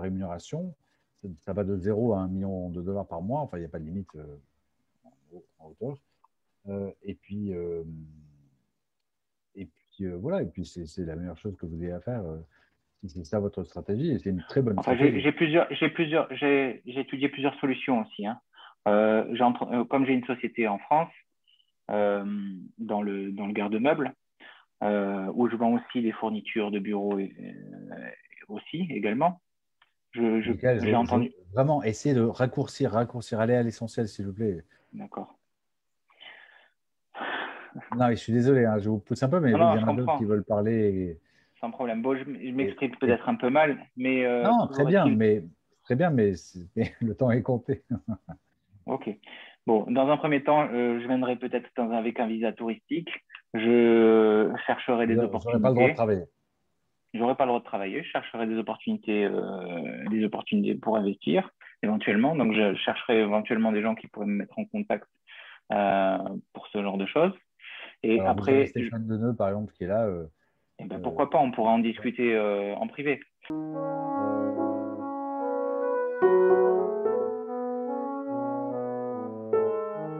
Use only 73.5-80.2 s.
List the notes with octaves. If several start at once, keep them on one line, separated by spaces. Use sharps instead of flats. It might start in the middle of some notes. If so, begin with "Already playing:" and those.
Already playing: D#3 D#4
C#4
G#2
C#4 E4
C#4
B3
B4
F#3 F#4
F#4
A3
G#4
B3 A4
B4
A4
B3
C#4
B2
B3
A2
G#3 A4
D#3